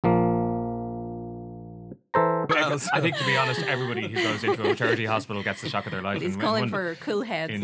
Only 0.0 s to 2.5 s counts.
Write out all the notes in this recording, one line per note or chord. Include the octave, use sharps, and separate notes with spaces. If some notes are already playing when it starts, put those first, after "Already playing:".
A#1 F3 A#3
E3 A4 C5 A#5